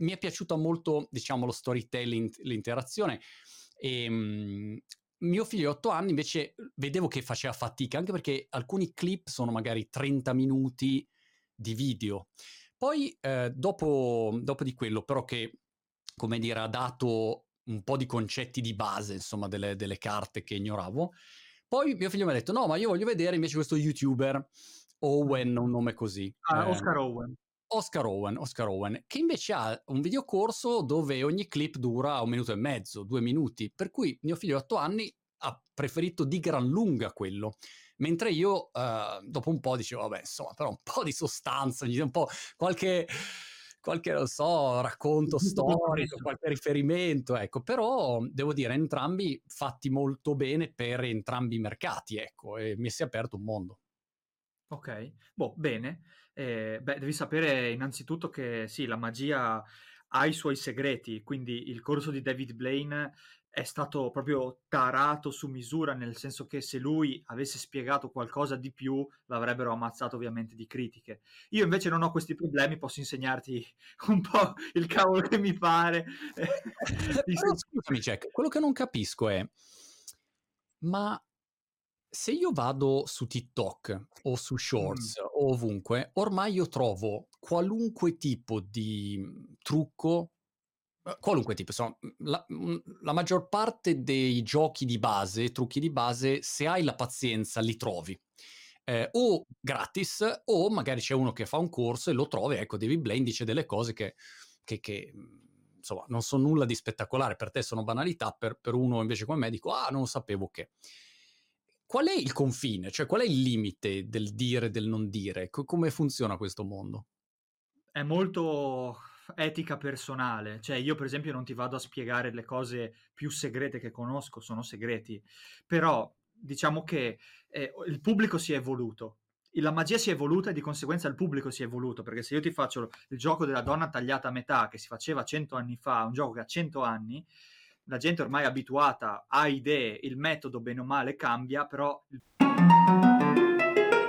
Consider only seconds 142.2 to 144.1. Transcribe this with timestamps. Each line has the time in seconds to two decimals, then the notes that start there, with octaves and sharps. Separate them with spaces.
142.41 C#4
142.58 F3
142.70 A#5
142.87 F#3
143.03 B3
143.20 D3
143.36 F4
143.59 E5
143.77 G#4
143.92 A#4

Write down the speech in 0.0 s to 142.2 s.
Mi è piaciuto molto, diciamo, lo storytelling, l'interazione. E, um, mio figlio di 8 anni invece vedevo che faceva fatica, anche perché alcuni clip sono magari 30 minuti di video. Poi, eh, dopo, dopo di quello, però che, come dire, ha dato un po' di concetti di base, insomma, delle, delle carte che ignoravo, poi mio figlio mi ha detto: No, ma io voglio vedere invece questo youtuber Owen, un nome così. Ah, eh, Oscar Owen. Oscar Owen, Oscar Owen, che invece ha un videocorso dove ogni clip dura un minuto e mezzo, due minuti, per cui mio figlio di 8 anni ha preferito di gran lunga quello. Mentre io, uh, dopo un po', dicevo, vabbè, insomma, però un po' di sostanza, un po' qualche qualche, non so, racconto storico, qualche riferimento, ecco, però devo dire entrambi fatti molto bene per entrambi i mercati, ecco, e mi si è aperto un mondo. Ok, boh, bene. Eh, beh, devi sapere innanzitutto che sì, la magia ha i suoi segreti, quindi il corso di David Blaine è stato proprio tarato su misura, nel senso che se lui avesse spiegato qualcosa di più l'avrebbero ammazzato ovviamente di critiche. Io invece non ho questi problemi, posso insegnarti un po' il cavolo che mi pare. Però, scusami Jack, quello che non capisco è, ma se io vado su TikTok o su Shorts mm. o ovunque, ormai io trovo qualunque tipo di trucco eh, qualunque tipo, insomma, la, la, maggior parte dei giochi di base, trucchi di base, se hai la pazienza li trovi. Eh, o gratis, o magari c'è uno che fa un corso e lo trovi, ecco, David Blaine dice delle cose che, che, che insomma, non sono nulla di spettacolare, per te sono banalità, per, per uno invece come me dico, ah, non sapevo che. Qual è il confine? Cioè, qual è il limite del dire e del non dire? Come funziona questo mondo? È molto etica personale, cioè io per esempio non ti vado a spiegare le cose più segrete che conosco, sono segreti, però diciamo che eh, il pubblico si è evoluto, la magia si è evoluta e di conseguenza il pubblico si è evoluto, perché se io ti faccio il gioco della donna tagliata a metà che si faceva cento anni fa, un gioco che ha cento anni, la gente ormai è abituata, ha idee, il metodo bene o male cambia, però il